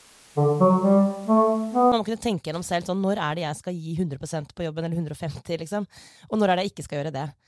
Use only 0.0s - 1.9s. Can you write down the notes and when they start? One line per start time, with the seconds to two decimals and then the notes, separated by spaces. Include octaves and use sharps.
0.37 D3
0.60 F#3
0.83 G3
1.28 A3
1.74 B3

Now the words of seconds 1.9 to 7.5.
Man må kunne tenke gjennom selv sånn, når er det jeg skal gi 100% på jobben, eller 150 liksom? Og når er det jeg ikke skal gjøre det?